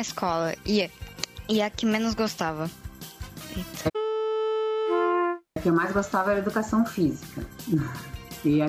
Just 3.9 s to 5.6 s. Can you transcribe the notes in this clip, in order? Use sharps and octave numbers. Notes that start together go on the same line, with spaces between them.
A4
F4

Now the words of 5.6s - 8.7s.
que eu mais gostava era educação física. E a